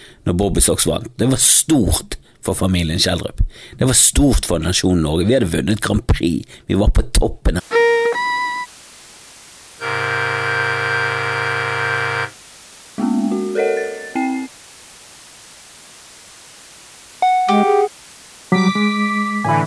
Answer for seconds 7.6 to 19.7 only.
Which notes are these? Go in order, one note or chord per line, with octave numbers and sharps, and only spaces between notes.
A#4
B5
G#2 C3 A#4 G6
G#3 A#3 B3 C#4
F#4
A4 A#4 C#5 D#5 F#5
A6
C4 G5 C7
F#5
G#3 G4
G#4
F#3 G3 D6 B6
G#3
A2 D3 E3 G#5 B5